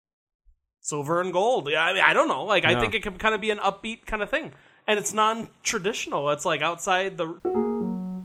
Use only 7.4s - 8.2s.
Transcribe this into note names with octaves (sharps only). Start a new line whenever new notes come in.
F#4
A#3 G#4
F#3